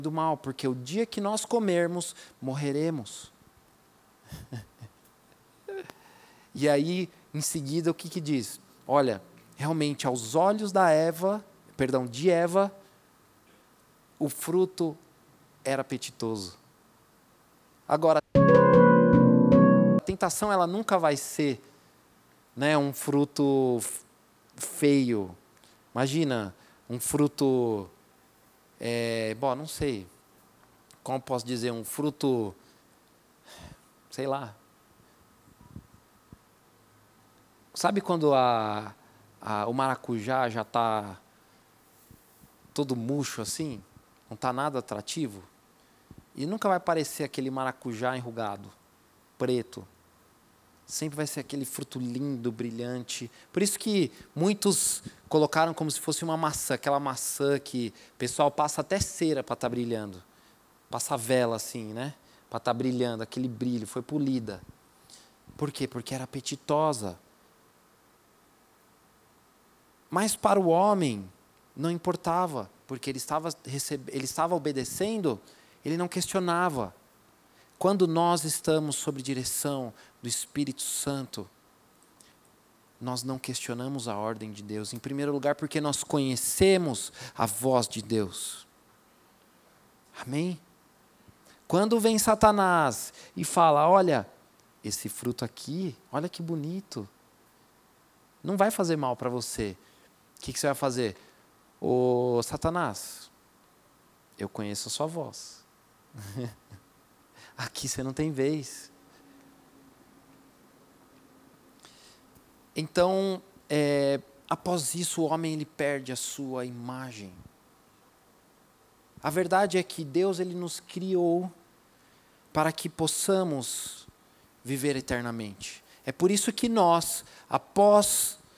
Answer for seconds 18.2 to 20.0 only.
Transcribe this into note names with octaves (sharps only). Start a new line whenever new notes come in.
C#3 F3 G#3 C#4 C#5
B4
C5
F3 A#3 D4 B4
C3 F3 A#3 D4
E3 G3 C4 C#5